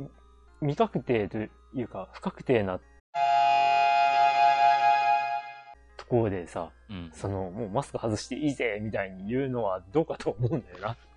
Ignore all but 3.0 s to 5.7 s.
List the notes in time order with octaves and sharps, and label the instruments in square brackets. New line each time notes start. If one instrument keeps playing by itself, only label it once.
[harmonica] F5 G#5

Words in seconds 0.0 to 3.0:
未確定というか、不確定な